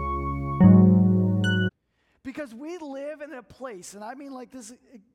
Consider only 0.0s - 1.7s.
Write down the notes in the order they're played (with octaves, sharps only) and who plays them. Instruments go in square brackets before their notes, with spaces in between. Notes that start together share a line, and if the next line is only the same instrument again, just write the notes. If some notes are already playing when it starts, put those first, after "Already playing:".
Already playing: [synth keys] C#2 C#3 C#6
G#2 F#3
F#6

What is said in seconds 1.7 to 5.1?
Because we live in a place, and I mean like this uh,